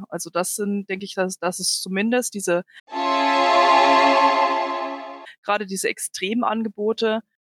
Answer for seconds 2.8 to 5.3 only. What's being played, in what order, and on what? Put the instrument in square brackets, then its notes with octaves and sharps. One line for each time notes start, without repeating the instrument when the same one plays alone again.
[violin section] C#4 F4 G#4 C#5 E5 A5